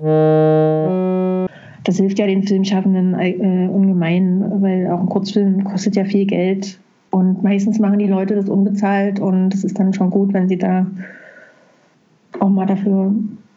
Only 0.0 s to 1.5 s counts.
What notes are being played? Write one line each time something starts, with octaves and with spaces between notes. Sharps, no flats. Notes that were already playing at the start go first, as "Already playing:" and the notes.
D#3
F#3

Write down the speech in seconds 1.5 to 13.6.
Das hilft ja den Filmschaffenden äh, ungemein, weil auch ein Kurzfilm kostet ja viel Geld. Und meistens machen die Leute das unbezahlt und es ist dann schon gut, wenn sie da auch mal dafür ein